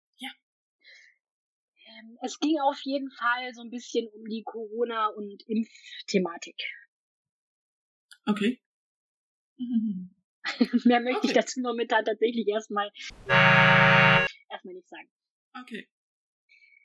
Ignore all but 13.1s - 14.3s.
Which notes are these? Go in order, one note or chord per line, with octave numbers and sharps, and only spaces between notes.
C3 D#3 F#3 C#5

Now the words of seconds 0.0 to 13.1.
Ja. Ähm, es ging auf jeden Fall so ein bisschen um die Corona- und Impfthematik. Okay. Mehr möchte Okay. ich dazu momentan tatsächlich erstmal